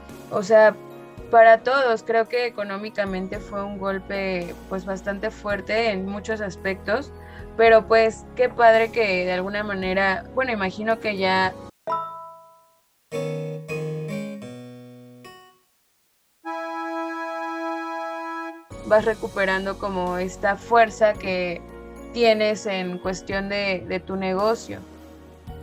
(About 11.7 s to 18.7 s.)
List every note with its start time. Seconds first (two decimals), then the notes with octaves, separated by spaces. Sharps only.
11.87 E5 B5 E6
13.12 D#3 B3 C#4 A4 C#5
13.69 F2 D#3 G#5 C#6 D#6
14.09 G#3 C#4 G5
14.42 B2
15.25 F#4
16.46 E4 G#5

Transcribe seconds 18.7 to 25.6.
vas recuperando como esta fuerza que tienes en cuestión de, tu negocio.